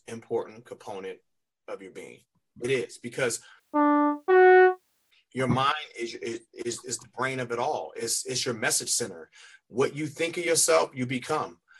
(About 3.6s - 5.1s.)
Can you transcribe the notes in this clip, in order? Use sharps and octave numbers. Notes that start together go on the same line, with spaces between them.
D4
F#4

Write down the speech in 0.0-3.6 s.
important component of your being. It is because